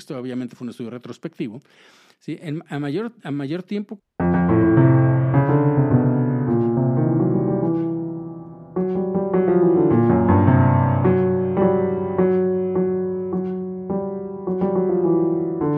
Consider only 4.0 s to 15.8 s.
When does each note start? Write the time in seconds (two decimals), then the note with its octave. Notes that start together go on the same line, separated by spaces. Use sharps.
4.20 F2
4.34 F2
4.49 A2
4.62 A2
4.77 C3
5.34 C#3
5.49 D3
5.77 C3
5.91 B2
6.48 A#2
6.77 C3
6.97 D#3
7.05 E3
7.20 F#3
7.34 G3
7.48 G3
7.62 E3
8.76 F#3
8.95 G3
9.14 G3
9.33 F#3
9.48 F3
9.62 E3
9.76 D3
9.91 A#2
10.09 F#2
10.28 G2
10.47 C3
11.05 F#3
11.57 G3
11.62 F#3
12.18 F#3
12.75 F#3
13.33 F#3
13.90 G3
14.47 F#3
14.61 G3
14.75 F#3
14.89 F3
15.04 E3
15.61 D3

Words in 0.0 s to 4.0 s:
esto obviamente fue un estudio retrospectivo, ¿sí? a, mayor, a mayor tiempo